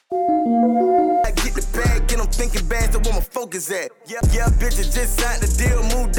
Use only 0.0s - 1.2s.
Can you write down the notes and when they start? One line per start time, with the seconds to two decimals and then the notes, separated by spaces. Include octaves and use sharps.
0.11 F#4 F5
0.29 D#4
0.46 A#3
0.63 B4
0.80 F#4
0.98 D#4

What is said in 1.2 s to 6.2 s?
I get the bag. Get them thinking bags, that's where my focus at. Yeah, yeah, bitches just signed the deal, moved